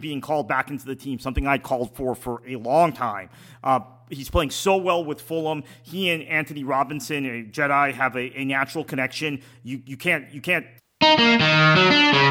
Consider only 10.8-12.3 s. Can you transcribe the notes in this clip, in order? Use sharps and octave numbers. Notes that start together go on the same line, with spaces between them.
D#4
A#3
D#3
F#3
D4
C#3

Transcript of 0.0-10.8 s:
being called back into the team, something I called for for a long time. Uh, he's playing so well with Fulham. He and Antonee Robinson, a Jedi, have a, a natural connection. You you can't you can't